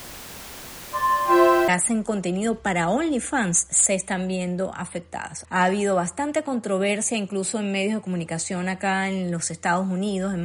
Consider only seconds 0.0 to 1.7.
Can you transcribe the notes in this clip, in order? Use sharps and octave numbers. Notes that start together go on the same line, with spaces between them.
D5 C6
F4 C5 E5 G5